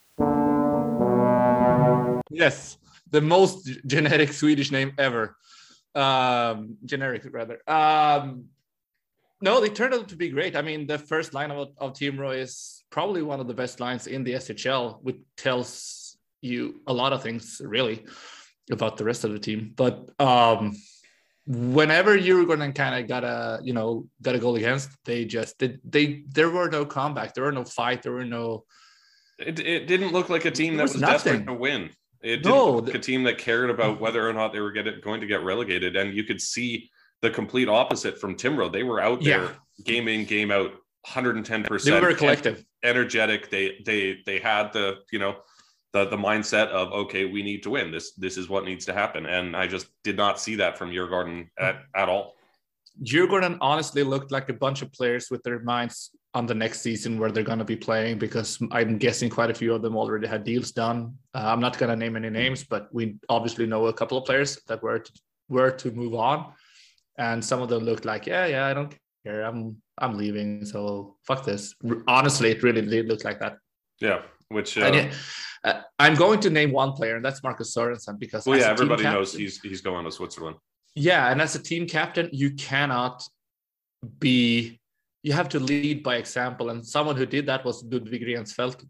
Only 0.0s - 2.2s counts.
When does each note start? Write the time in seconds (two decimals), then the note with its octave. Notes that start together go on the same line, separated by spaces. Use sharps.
0.20 D3 A#3
0.46 B3
0.73 A#3
0.99 B2 G3
1.38 G3
1.50 A#3
1.60 G3
1.69 E3
1.78 D3